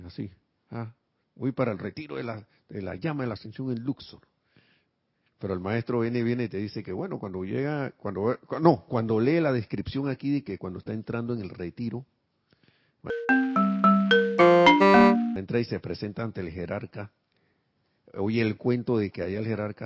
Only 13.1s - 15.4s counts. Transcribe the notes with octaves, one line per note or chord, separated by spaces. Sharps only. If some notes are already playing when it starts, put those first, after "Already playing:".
Already playing: A#4
C4
G3
G3
A#4
F3 F4
D4
G3
A#3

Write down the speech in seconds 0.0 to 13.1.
así. Ah, voy para el retiro de la, de la llama de la ascensión en Luxor. Pero el maestro viene, viene y te dice que, bueno, cuando llega, cuando, no, cuando lee la descripción aquí de que cuando está entrando en el retiro, va